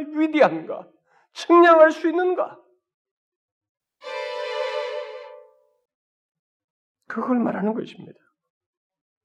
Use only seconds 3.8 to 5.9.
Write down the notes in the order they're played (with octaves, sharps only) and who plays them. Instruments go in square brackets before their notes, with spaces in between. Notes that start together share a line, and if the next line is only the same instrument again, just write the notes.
[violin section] A4 B4 C5 D5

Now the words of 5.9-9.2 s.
그걸 말하는 것입니다.